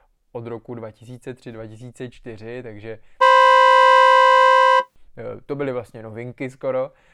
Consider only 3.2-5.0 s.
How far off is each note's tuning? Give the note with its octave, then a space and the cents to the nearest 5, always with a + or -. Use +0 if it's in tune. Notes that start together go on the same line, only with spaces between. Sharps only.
C5 +0 B5 +0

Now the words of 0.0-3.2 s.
od roku 2003-2004, takže